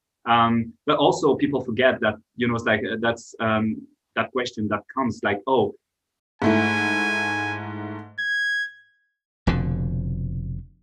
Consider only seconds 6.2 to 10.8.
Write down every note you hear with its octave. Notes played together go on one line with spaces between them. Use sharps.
G#2 A3 E4 G#5
G#6
F1 F2 B2 D3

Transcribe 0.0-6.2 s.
um, but also people forget that, you know, it's like, uh, that's, um, that question that comes like, oh,